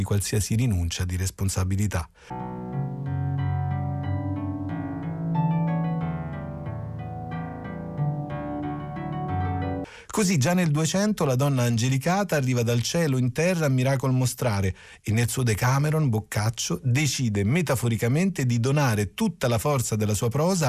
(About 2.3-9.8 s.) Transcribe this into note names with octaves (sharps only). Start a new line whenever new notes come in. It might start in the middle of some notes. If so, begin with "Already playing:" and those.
Already playing: B1 A5
F#3
C#3
F#2
F#2 B5
G3
G2 B5
A3
A1
E3
D3 A5
D5
B3 C#5
B4
E2 A4
G3
A2
B3
A1 G4
G3
D3
D2
D2 F#4
F#4
F#3 E4
F#4
F#2 A4
G4 A4
G3 B4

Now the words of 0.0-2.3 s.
qualsiasi rinuncia di responsabilità.